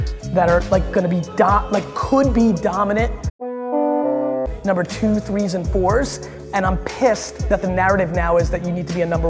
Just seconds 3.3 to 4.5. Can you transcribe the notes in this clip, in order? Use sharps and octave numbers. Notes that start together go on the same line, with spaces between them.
B3
D4
C3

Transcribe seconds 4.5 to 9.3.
number two, threes, and fours. And I'm pissed that the narrative now is that you need to be a number